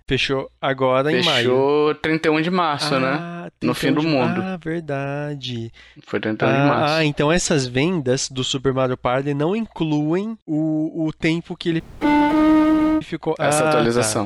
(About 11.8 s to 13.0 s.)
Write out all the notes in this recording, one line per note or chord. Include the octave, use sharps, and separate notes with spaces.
D4
D#4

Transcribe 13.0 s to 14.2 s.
ficou. Essa ah, atualização.